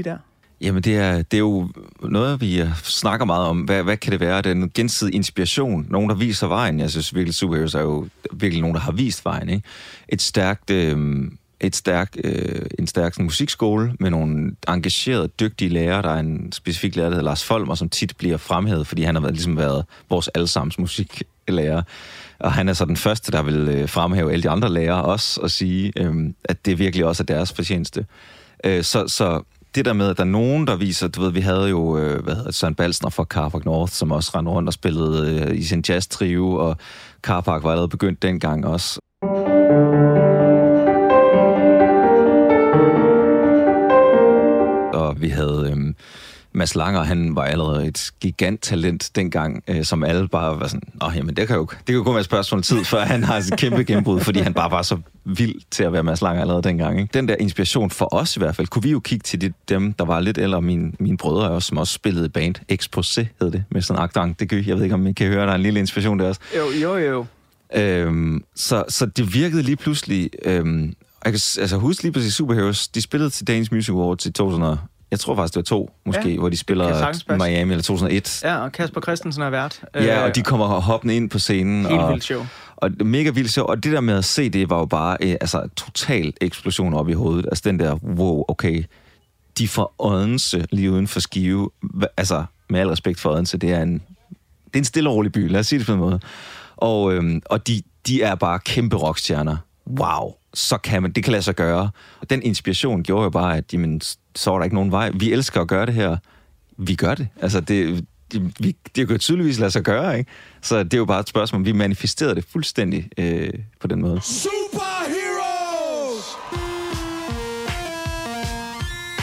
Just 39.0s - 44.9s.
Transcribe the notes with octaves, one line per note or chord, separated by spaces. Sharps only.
G3
D4
D3
D3
G3
D4
D4
G4
C5
G3
D4
G4
A#3
D4
A4
D#3
A#3
D4
D4
G4
C5
A#3
D4
G4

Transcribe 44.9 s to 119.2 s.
og vi havde, øh, Mads Langer, han var allerede et giganttalent dengang, øh, som alle bare var sådan, Nå, jamen, det kan jo, det kan jo kun være et spørgsmål tid, før han har et kæmpe gennembrud, fordi han bare var så vild til at være Mads Langer allerede dengang. Ikke? Den der inspiration for os i hvert fald, kunne vi jo kigge til de, dem, der var lidt ældre, mine, mine brødre også, som også spillede i band. Exposé hed det, med sådan en. Det gør, jeg ved ikke, om I kan høre, der er en lille inspiration der også. Jo, jo, jo. Øhm, så, så det virkede lige pludselig... Øhm, jeg kan altså, huske lige præcis Superheroes. De spillede til Danish Music Awards i 2000 og- Jeg tror faktisk, det var to, måske, Ja, hvor de spiller. Miami eller 2001. Ja, og Kasper Christensen er vært. Ja, og de kommer hoppende ind på scenen. Helt og, vildt show. Og mega vildt show. Og det der med at se det, var jo bare øh, altså, total eksplosion op i hovedet. Altså den der, wow, okay, de får Odense lige uden for Skive. Altså, med al respekt for Odense, det er en, det er en stille og rolig by, lad os sige det på en måde. Og, øhm, og de, de er bare kæmpe rockstjerner. Wow, så kan man, det kan lade sig gøre. Og den inspiration gjorde jo bare, at jamen, så var der ikke nogen vej. Vi elsker at gøre det her. Vi gør det. Altså, det, det, vi, det kan jo tydeligvis lade sig gøre, ikke? Så det er jo bare et spørgsmål. Vi manifesterede det fuldstændig øh, på den måde. Super!